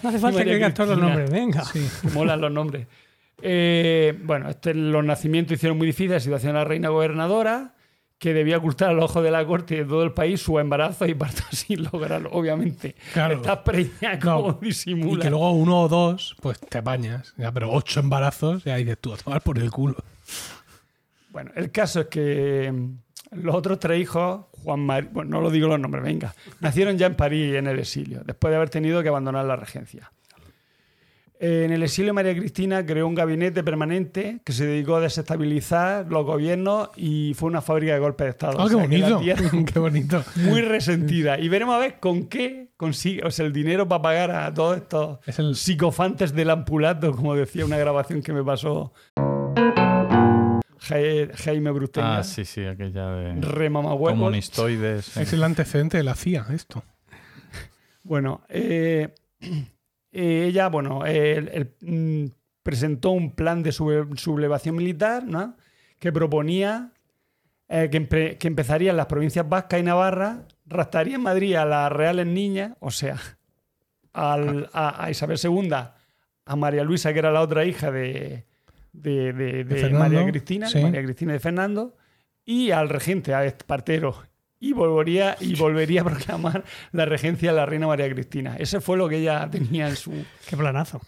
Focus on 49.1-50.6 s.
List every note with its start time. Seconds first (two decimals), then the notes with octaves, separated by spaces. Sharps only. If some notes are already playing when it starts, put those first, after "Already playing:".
49.17 C#2
49.57 A#3 B4
49.77 B1 F#3 A4 C5
50.10 G2 A#2 F#5